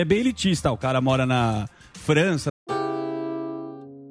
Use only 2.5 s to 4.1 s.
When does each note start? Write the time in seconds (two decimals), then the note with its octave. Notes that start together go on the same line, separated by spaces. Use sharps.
2.69 C#3 B3 E4 G4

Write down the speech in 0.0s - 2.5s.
bem elitista, o cara mora na França,